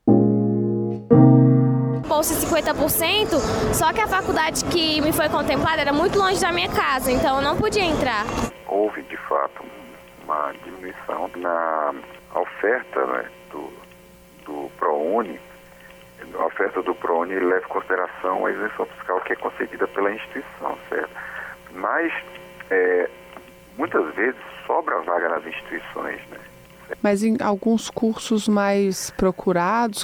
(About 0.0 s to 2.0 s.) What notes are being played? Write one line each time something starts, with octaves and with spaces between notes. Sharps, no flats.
A#2 G#3 C#4 F4
C3 D#3 A#3